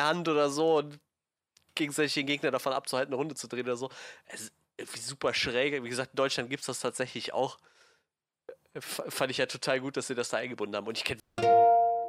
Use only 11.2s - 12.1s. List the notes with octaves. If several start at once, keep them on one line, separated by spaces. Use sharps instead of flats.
F4 A#4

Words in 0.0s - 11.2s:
Hand oder so und gegenseitig den Gegner davon abzuhalten, eine Runde zu drehen oder so. Es super schräg. Wie gesagt, in Deutschland gibt es das tatsächlich auch. F fand ich ja total gut, dass sie das da eingebunden haben. Und ich kenne